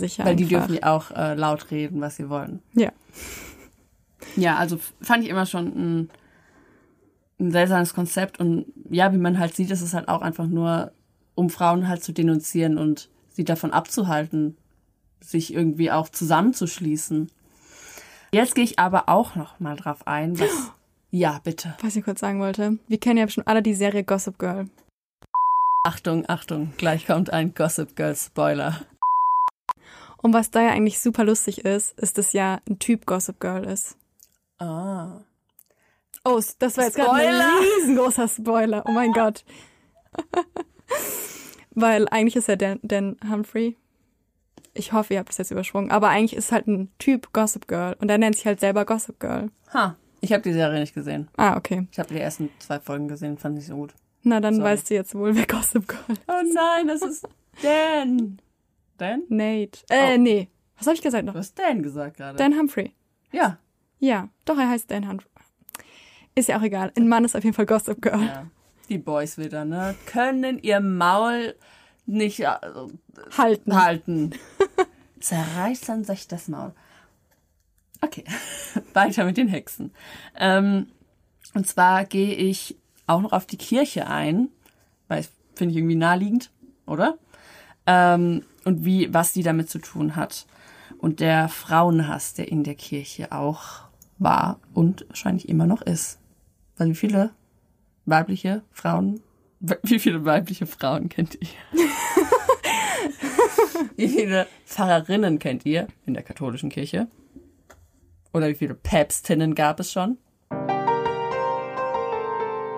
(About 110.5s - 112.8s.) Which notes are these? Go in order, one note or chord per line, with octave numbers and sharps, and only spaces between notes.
C3 D#3 G3
G4 G5
A#4 A#5
A#4 A#5
C5 C6
C5 C6
A#4 A#5
A4 A5
A4 A5